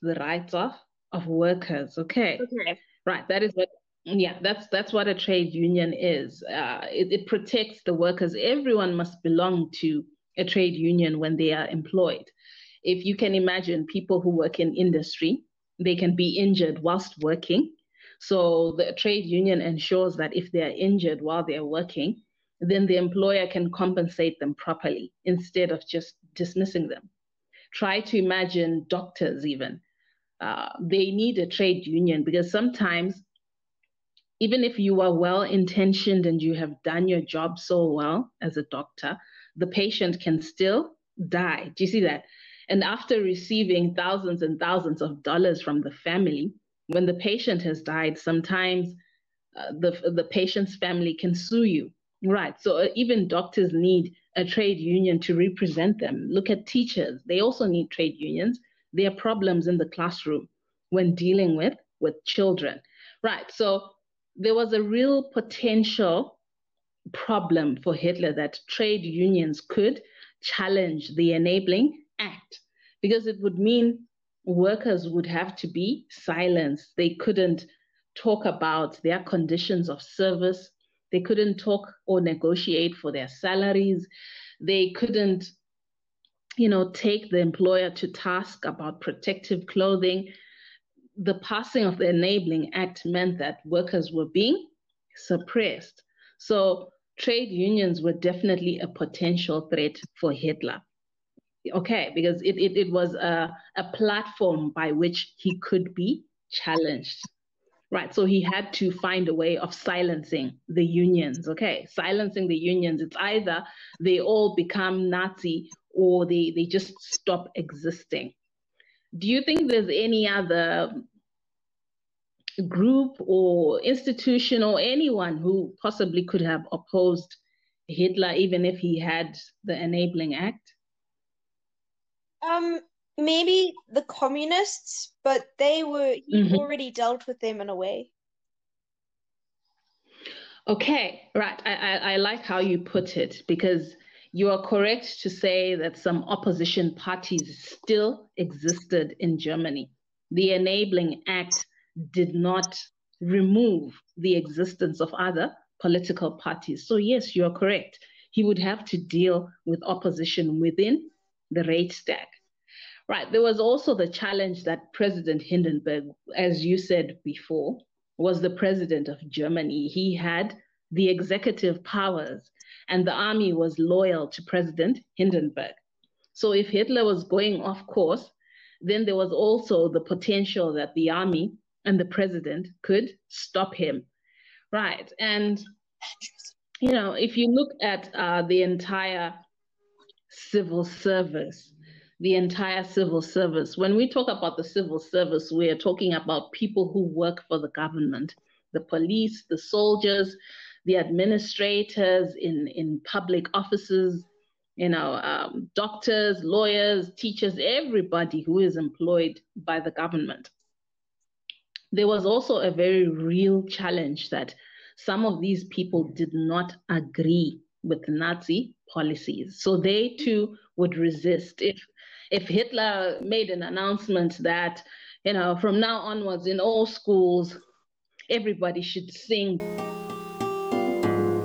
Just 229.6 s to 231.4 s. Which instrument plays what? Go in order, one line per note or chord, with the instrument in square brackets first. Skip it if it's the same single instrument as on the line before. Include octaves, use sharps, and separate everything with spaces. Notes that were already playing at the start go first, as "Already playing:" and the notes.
Already playing: [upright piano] F3 G#3 [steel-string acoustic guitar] D#4
[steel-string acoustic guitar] G4
G4
G4
[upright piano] G3 B3 [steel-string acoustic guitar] F4
[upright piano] G3 B3
[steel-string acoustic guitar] G#2 [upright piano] F3 G#3
[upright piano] F3 G#3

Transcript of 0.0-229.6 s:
the rights of of workers. Okay. Okay. Right. That is what. Yeah, that's that's what a trade union is. Uh, it, it protects the workers. Everyone must belong to a trade union when they are employed. If you can imagine people who work in industry, they can be injured whilst working. So the trade union ensures that if they are injured while they are working, then the employer can compensate them properly instead of just dismissing them. Try to imagine doctors, even. Uh, they need a trade union because sometimes, even if you are well intentioned and you have done your job so well as a doctor, the patient can still die. Do you see that? And after receiving thousands and thousands of dollars from the family, when the patient has died, sometimes uh, the, the patient's family can sue you. Right. So uh, even doctors need a trade union to represent them. Look at teachers, they also need trade unions. There are problems in the classroom when dealing with, with children. Right. So there was a real potential problem for Hitler that trade unions could challenge the Enabling Act because it would mean workers would have to be silenced. They couldn't talk about their conditions of service they couldn't talk or negotiate for their salaries. They couldn't, you know, take the employer to task about protective clothing. The passing of the Enabling Act meant that workers were being suppressed. So trade unions were definitely a potential threat for Hitler. Okay, because it, it, it was a, a platform by which he could be challenged. Right. So he had to find a way of silencing the unions. Okay. Silencing the unions. It's either they all become Nazi or they, they just stop existing. Do you think there's any other group or institution or anyone who possibly could have opposed Hitler even if he had the enabling act? Um, maybe the communists, but they were he mm-hmm. already dealt with them in a way. Okay, right. I, I, I like how you put it because you are correct to say that some opposition parties still existed in Germany. The Enabling Act did not remove the existence of other political parties. So, yes, you are correct. He would have to deal with opposition within the Reichstag. Right. There was also the challenge that President Hindenburg, as you said before, was the president of Germany. He had the executive powers, and the army was loyal to President Hindenburg. So if Hitler was going off course, then there was also the potential that the army and the president could stop him. Right. And, you know, if you look at uh, the entire civil service, the entire civil service. When we talk about the civil service, we are talking about people who work for the government, the police, the soldiers, the administrators in, in public offices, you know, um, doctors, lawyers, teachers, everybody who is employed by the government. there was also a very real challenge that some of these people did not agree with Nazi policies. So they too would resist. If if Hitler made an announcement that, you know, from now onwards in all schools, everybody should sing